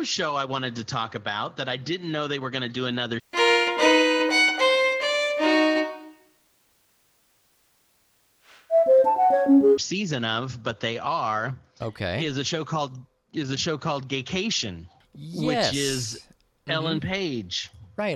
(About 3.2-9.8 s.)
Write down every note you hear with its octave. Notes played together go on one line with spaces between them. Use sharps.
F4 A#4
D#4 B4
F#5
C5
D5
D#4 F#4
E5
C5
A5
F#5
C#5
C#4
G#4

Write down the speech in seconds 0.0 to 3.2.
show I wanted to talk about that I didn't know they were going to do another